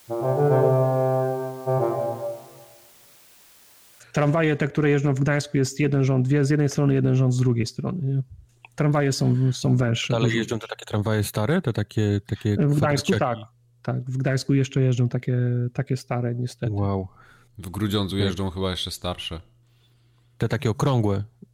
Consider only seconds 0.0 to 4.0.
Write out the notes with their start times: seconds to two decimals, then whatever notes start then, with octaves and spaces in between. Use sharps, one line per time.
0.10 A#2
0.23 C3
0.37 D3
0.49 C3
0.62 C3
1.67 C3
1.80 A#2